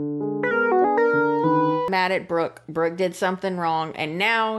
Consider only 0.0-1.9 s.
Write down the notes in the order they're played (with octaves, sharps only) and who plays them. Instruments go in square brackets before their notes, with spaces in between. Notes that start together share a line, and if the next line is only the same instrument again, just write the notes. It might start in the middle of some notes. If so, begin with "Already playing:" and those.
Already playing: [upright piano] D3
G#3
[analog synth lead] B4
[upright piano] B3 [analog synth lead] A#4
[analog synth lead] F#4
[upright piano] D4 [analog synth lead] G#4
[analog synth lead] A#4
[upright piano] D3
[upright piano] D#3 [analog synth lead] B4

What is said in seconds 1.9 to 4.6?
mad at Brooke. Brooke did something wrong and now